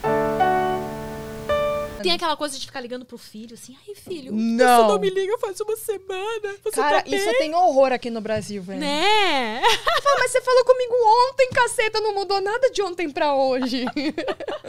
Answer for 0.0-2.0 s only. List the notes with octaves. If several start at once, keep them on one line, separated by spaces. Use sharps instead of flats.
D3 A3 D4 A4 A5
F#4 F#5
D5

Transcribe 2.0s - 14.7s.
E tem aquela coisa de ficar ligando pro filho, assim, ai, filho, Não. você não me liga faz uma semana. Você Cara, tá isso tem horror aqui no Brasil, velho. Né? Fala, mas você falou comigo ontem, caceta, não mudou nada de ontem pra hoje.